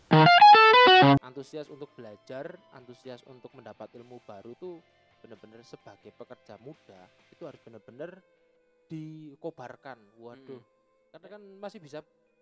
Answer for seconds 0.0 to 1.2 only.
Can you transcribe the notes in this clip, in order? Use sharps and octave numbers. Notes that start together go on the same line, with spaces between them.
D#3
F5
G#5
A4
B4
F#4
C#3